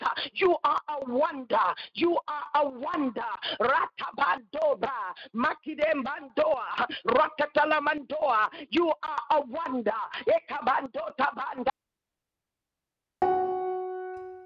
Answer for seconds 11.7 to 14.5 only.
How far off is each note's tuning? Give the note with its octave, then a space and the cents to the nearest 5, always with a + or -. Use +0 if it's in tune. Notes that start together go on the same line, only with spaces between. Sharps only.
F#4 +0 F#5 +0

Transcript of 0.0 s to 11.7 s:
You are a wonder. You are a wonder. Ratabandoba. Makidembandoa. Rakatalamandoa. You are a wonder. Ekabandota